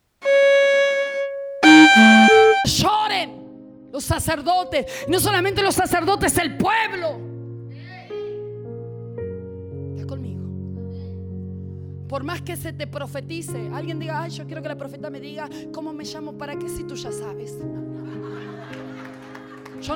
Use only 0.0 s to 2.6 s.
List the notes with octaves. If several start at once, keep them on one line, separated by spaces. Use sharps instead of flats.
C#5
D#4 G5
A3
A4